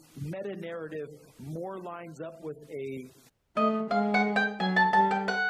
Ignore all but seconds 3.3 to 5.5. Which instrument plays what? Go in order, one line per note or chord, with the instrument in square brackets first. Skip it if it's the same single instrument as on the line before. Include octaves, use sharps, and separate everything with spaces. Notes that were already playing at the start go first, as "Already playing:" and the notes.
[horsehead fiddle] A3 [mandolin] D#5
[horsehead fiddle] G#3 [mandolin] F5
[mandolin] F#5
G5
[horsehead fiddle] F#3 [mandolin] G#5
[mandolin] A5
[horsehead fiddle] G3 [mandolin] A5
[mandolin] G5
F#5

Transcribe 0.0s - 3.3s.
meta narrative more lines up with a